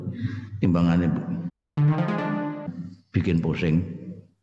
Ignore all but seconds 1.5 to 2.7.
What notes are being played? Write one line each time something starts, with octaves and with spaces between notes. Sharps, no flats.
D3
D#3
F3
G#3
D4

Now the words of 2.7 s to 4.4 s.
bikin pusing.